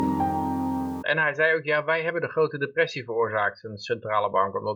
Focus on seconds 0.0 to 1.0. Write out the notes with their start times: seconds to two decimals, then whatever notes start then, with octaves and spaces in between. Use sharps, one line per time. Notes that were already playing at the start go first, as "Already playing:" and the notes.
Already playing: F2 D#3 G3 A#5
0.20 G5